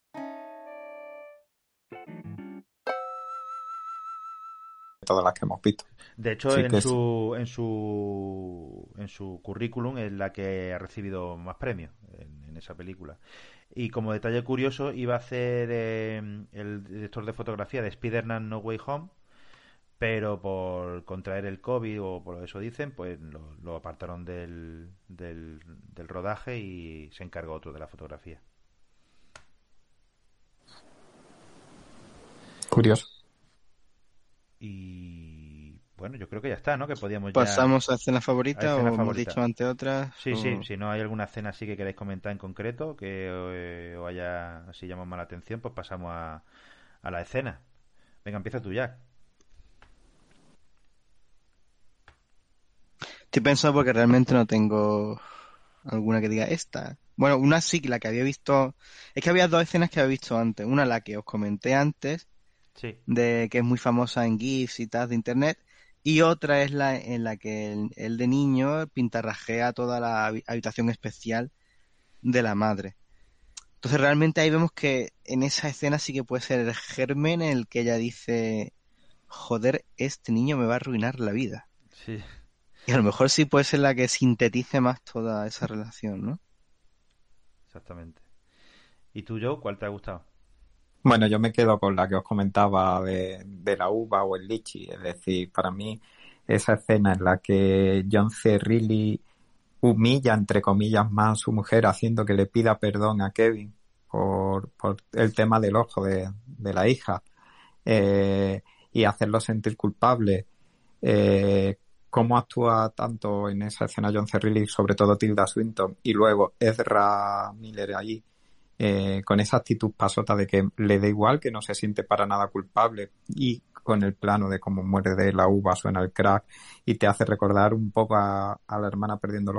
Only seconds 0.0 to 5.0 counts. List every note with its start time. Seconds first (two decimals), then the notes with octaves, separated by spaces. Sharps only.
0.14 C#4 D#4 E5 A5
0.66 D5
1.92 F4 A4 C5 D#5 F#5
2.07 E3 F#3 A3 D4 D#4
2.24 G#2 E3
2.38 G3 C#4 D4 F4
2.87 C5 F#5 E6